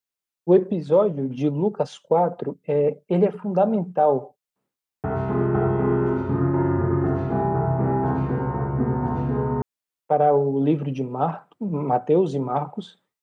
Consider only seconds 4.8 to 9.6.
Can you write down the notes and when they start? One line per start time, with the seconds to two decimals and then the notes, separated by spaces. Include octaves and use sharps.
5.04 C2
5.29 C3 F3 G#3
5.54 C2
5.79 C3 F3 G#3
6.04 F#2
6.29 C#3 F3
6.54 F#2
6.79 C#3 F3
7.03 C2
7.28 C3 E3 G3
7.54 C2
7.79 C3 E3 G3
8.03 C#2
8.29 B2 F#3 B3
8.54 C#2
8.78 B2 F#3 B3
9.03 C#2
9.29 B2 G#3 B3